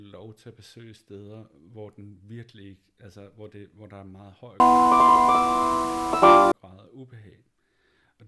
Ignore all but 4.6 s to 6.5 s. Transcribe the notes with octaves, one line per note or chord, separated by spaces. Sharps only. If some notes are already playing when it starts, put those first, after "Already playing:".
Already playing: B3 E4 C6
D6
C6
B5
C6
D6
E6
E6
G3 D4 F4 D6